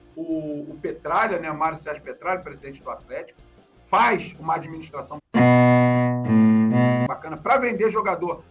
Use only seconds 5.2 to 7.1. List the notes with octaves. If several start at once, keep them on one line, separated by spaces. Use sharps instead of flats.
B2
A2
B2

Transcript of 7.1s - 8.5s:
bacana para vender jogador.